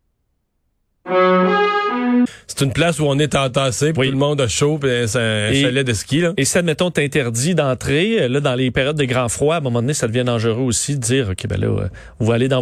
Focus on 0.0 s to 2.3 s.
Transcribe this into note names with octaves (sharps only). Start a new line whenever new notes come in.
F#3
G#4
B3